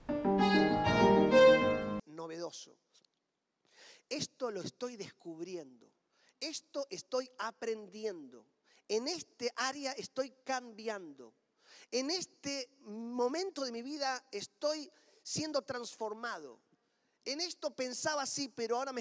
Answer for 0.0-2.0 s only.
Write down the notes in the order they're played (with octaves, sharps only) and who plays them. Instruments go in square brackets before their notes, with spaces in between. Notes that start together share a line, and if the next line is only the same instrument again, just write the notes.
[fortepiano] D4
G3
[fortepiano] G3 [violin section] G#4
[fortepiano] D#3
G#2
[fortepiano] A#1 [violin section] A#4
[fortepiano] G3
D#3
[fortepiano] A#3 [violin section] C5
[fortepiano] D#3
G#2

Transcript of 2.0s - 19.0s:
novedoso. Esto lo estoy descubriendo. Esto estoy aprendiendo. En este área estoy cambiando. En este momento de mi vida estoy siendo transformado. En esto pensaba así, pero ahora me